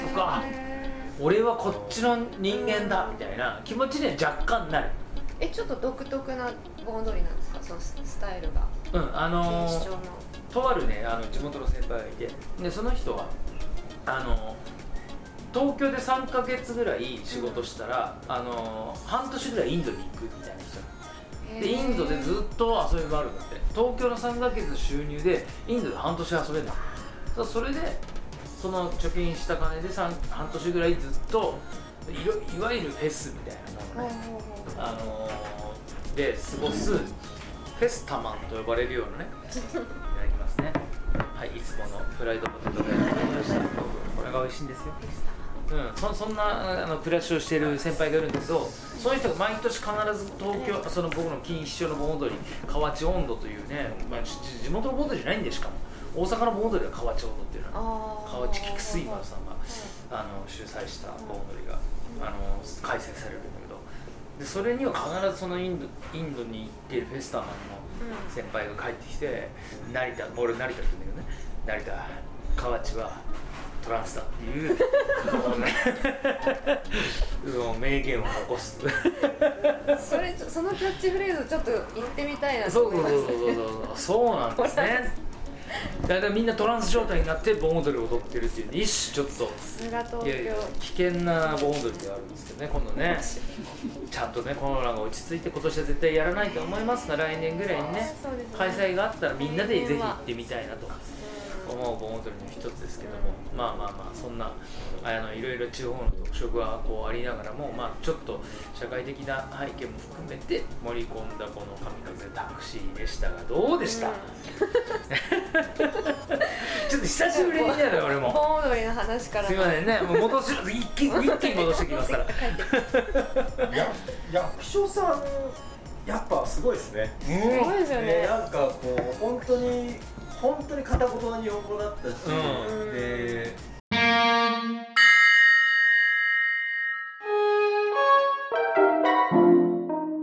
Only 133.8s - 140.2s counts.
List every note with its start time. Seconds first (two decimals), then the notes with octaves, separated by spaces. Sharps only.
133.92 A#3
134.96 E6 G#6 A#6 C7 F#7
137.24 G#4
137.94 C#5
138.52 A#4 E5 G5
138.75 D#4 G4 E5 F5
139.03 B4 C5 F#5 B5 C#6 A#6
139.31 F3 A3 C4 D4 F4
139.89 D#4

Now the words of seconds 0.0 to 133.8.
そうか俺はこっちの人間だみたいな気持ちには若干なる。えちょっと独特な盆踊りなんですか？そのススタイルが。うんあのーの。とあるねあの地元の先輩がいて。でその人はあの 東京で3ヶ月ぐらい仕事したら、あの半年ぐらいインドに行くみたいな人。でインドでずっと遊び回るんだって。東京の3ヶ月の収入でインドで半年遊べるの そうそれでその貯金した金で三半年ぐらいずっといろいわゆるフェスみたいなものね、あのーで過ごすフェスタマンと呼ばれるようなねいただきますね。はいいつものフライドポテトがやってきましたこれが美味しいんですよ。うん、そそんなあの暮らしをしている先輩がいるんですけどその人が毎年必ず東京その僕の錦糸町の盆踊り河内温度というね、まあ、地地元の盆踊りじゃないんでしか。も大阪の盆踊りは河内温度っていうの。は河内菊水丸さんがあの主催した盆踊りがあの開催されるんだけどでそれには必ずそのインドインドに行っているフェスタマンの先輩が帰ってきて成田俺成田って言うんだけどね。成田河内はトランスだっていう名言を残す。それそのキャッチフレーズちょっと言ってみたいなと思います。そうそうそうそうそう。なんですねだからみんなトランス状態になって盆踊りを踊ってるっていう。ね一種ちょっと。いやいや京危険な盆踊りではあるんですけどね今度ね。ちゃんとねコロナが落ち着いて今年は絶対やらないと思いますが来年ぐらいにね開催があったらみんなでぜひ行ってみたいなと。うん思う盆踊りの一つですけども、まあまあまあそんなあのいろいろ地方の特色がこうありながらも、まあ、ちょっと社会的な背景も含めて盛り込んだこの「神風タクシー」でしたがどうでした、うん。ちょっと久しぶりにね俺も。盆踊りの話から。すいませんね。もう戻し一気に 一気に戻してきますから。役所さんやっぱすごいですね。すごいですよね。なんかこう本当に本当に片言の日本語だったし、うん。で